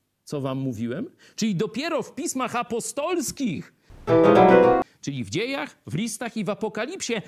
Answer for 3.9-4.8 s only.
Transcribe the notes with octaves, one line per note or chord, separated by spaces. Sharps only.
E3 G4 A4
F3 G#3 C#4 D#4
F#3 G3 E4
C4 F#4 B4 C5
A#3 F#4